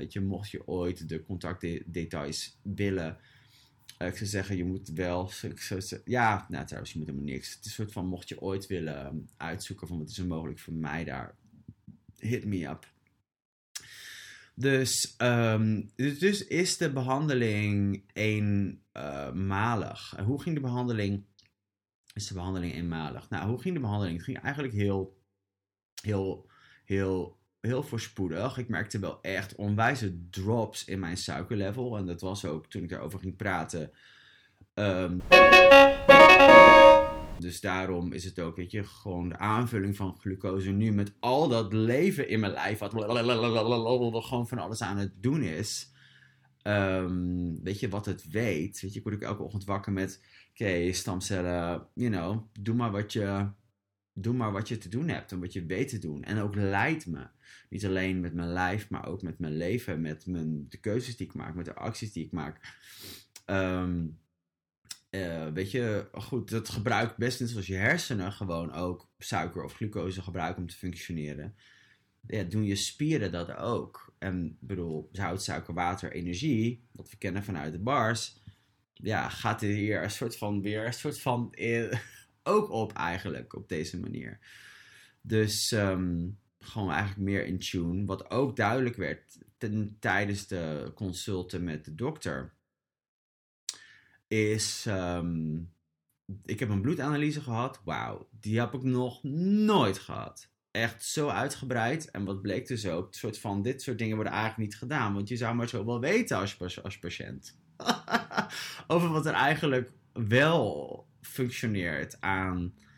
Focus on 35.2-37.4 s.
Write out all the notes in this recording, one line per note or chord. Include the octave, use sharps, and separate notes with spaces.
F#4 C#5
F#4
C#4
C#4 C#5
D#4
F#4
C#4
D#4 C#5